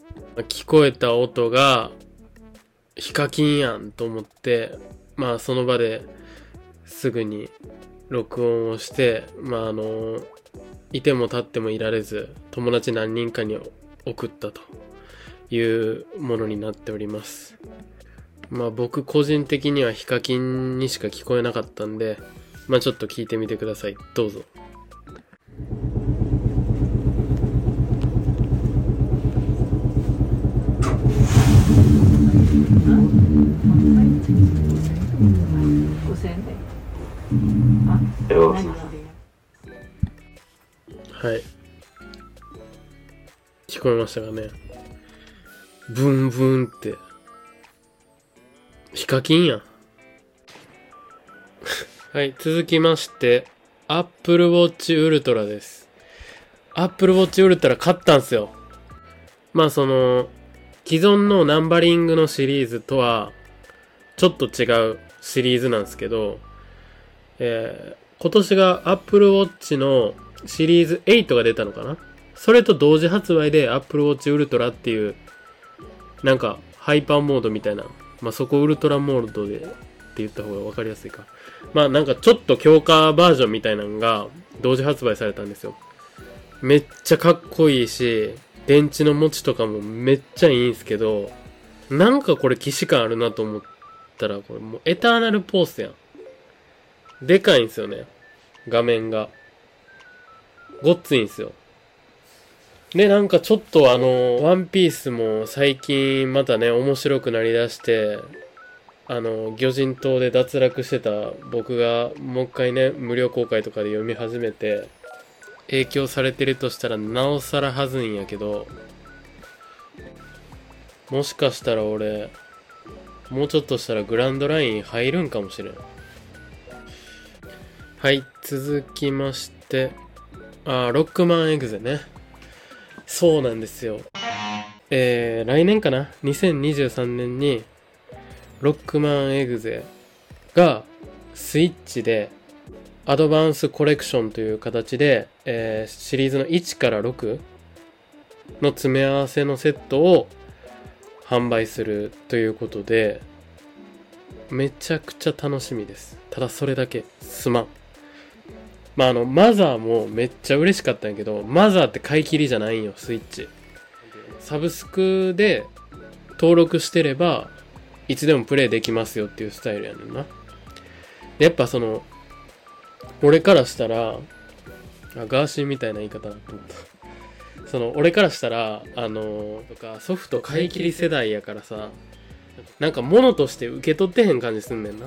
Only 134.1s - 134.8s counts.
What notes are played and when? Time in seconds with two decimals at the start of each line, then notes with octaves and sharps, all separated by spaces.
134.15 G3
134.23 A#3
134.30 G#2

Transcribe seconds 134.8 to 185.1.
えー、来年かな ?2023 年に、ロックマンエグゼが、スイッチで、アドバンスコレクションという形で、えーシリーズの1から6 の詰め合わせのセットを販売するということで、めちゃくちゃ楽しみです。ただそれだけ、すまん。まあ、あの、マザーもめっちゃ嬉しかったんやけど、マザーって買い切りじゃないんよ、スイッチ。サブスクで登録してれば、いつでもプレイできますよっていうスタイルやねんな。やっぱその、俺からしたら、あ、ガーシーみたいな言い方だと思った。その、俺からしたら、あのとか、ソフト買い切り世代やからさ、なんか物として受け取ってへん感じすんねんな。